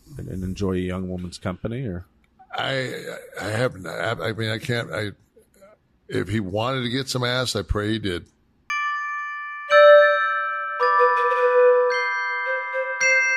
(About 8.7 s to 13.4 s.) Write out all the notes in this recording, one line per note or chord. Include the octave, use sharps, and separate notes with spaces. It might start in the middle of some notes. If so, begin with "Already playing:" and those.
Already playing: D6 A6 D7 F#7
D5 E6 G6 D7 F#7
B4 B5 D6 A6
B4
B4
C5
B4
G6 C7 G7
C5
C5
C5 G6 C7 E7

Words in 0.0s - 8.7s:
and, and enjoy a young woman's company, or I I haven't. I mean, I can't. I if he wanted to get some ass, I pray he did.